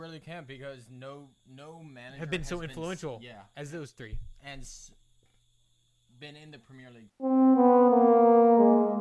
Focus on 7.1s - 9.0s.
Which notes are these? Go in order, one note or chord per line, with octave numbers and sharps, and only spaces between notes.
C4
B3
A#3
G#3